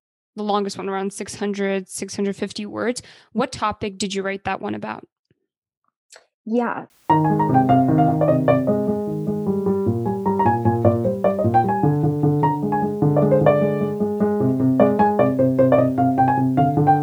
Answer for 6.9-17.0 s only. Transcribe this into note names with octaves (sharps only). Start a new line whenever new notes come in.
D#3 A#5
G#5
G#3
A#5
C3
G5
C3 F5
D#3
F5
D#3
D5
C3 D#5
C3 D5
G#3 D#5
G#3
D#3
G#3
G3
G3
A#2
G3 G#5
G3 A#5
A#5
A#2 G#5
A#2 G#5
A#2 D5
G3 C5
G3 D5
D#5
A#2
G5
G3 G#5
D3
D3
D3
D3 A#5
G#3
G#5
G#3
D3
D5
G#3
C5
D3
D5
G#3
G#3
G#3
G#3
C3
C3
G#3 D5
G#3 G#5
C3 D5
C3 C5
C3 C5
D5
C3 D#5
C3 F5
C3 G5
G#5
C3
D3 F5
D3
G5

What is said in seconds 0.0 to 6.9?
the longest one, around 600, 650 words, what topic did you write that one about? Yeah.